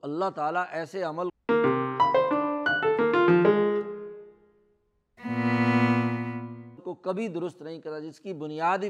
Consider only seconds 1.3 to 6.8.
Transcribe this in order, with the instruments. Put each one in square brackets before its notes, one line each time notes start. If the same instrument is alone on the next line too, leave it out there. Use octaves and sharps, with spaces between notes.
[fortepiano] A#3
C3
B5
C5
D4
F#6
A4
A#3
F4
F3
G#3
[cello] A#2 B3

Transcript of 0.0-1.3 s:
اللہ تعالیٰ ایسے عمل